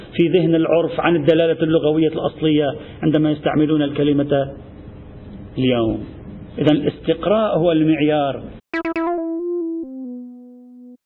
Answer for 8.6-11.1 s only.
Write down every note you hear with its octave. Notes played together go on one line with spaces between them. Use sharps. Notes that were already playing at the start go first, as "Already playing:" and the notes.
E4
E4
E4
F4
E4
F4
E4
C4
B3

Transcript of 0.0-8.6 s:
في ذهن العرف عن الدلالة اللغوية الأصلية عندما يستعملون الكلمة اليوم. إذا الاستقراء هو المعيار